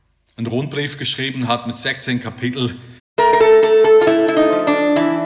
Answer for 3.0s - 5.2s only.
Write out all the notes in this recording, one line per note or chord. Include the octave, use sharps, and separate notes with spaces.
A3 A#4
A#4
A4
A3 A4
A4
F4
A3 E4
E4
D#4
F3
D4
E3 E4